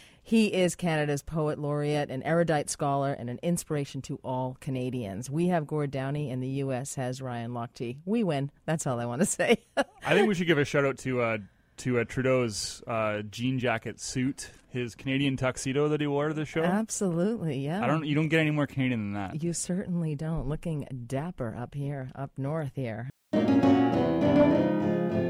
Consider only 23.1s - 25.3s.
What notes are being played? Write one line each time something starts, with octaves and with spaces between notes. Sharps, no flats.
A#2 F#3 A#3 D#4
C#4
A#2 F#3 A#3 C#4
E2 C3 E3
E2 C3 E3 D4
D4
C#3 F3 G#3 D#4
C#3 F3 G#3
C3 F3 A3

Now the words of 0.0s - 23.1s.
He is Canada's poet laureate, an erudite scholar, and an inspiration to all Canadians. We have Gord Downie, and the U.S. has Ryan Lochte. We win. That's all I want to say. I think we should give a shout out to uh, to uh, Trudeau's uh, jean jacket suit, his Canadian tuxedo that he wore to the show. Absolutely, yeah. I don't. You don't get any more Canadian than that. You certainly don't. Looking dapper up here, up north here.